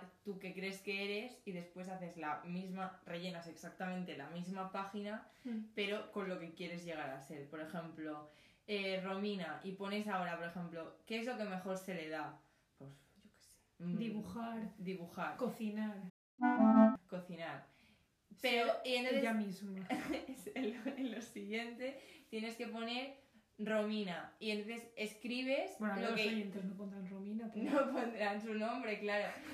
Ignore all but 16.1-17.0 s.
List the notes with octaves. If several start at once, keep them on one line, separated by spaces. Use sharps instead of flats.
B3 D4
A3 C4
A3 C4